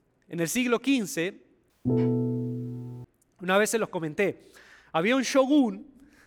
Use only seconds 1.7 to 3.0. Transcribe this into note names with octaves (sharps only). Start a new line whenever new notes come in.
B2 B3 E4 A4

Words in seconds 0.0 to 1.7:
En el siglo XV,